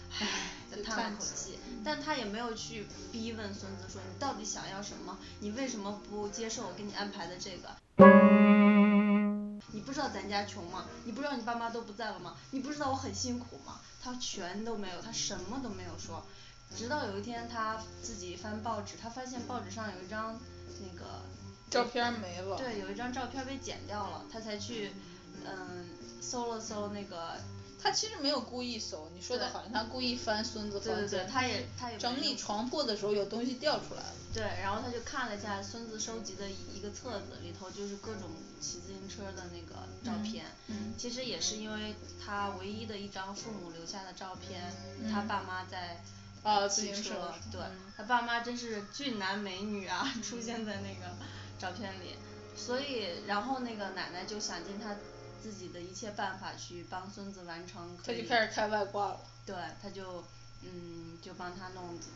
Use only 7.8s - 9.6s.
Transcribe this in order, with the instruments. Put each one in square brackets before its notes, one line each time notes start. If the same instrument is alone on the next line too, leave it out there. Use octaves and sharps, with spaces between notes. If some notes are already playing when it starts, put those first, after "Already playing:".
[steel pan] G3 C#5 B5 [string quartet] G#3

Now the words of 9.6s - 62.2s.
你不知道咱家穷吗？你不知道你爸妈都不在了吗？你不知道我很辛苦吗？她全都没有，她什么都没有说。直到有一天，她自己翻报纸，她发现报纸上有一张那个照片没了。对，有一张照片被剪掉了，她才去嗯搜了搜那个他其实没有故意搜，你说的好像他故意翻孙子房间。对对对，她也他也整理床铺的时候有东西掉出来了。对，然后他就看了一下孙子收集的一一个册子，里头就是各种骑自行车的那个照片。嗯其实也是因为他唯一的一张父母留下的照片，他嗯爸妈在啊自行骑车，车对、嗯他爸妈真是俊男美女啊，出现在那个照片里。所以，然后那个奶奶就想尽她自己的一切办法去帮孙子完成可他以。就开始开外挂了。对，他就嗯就帮他弄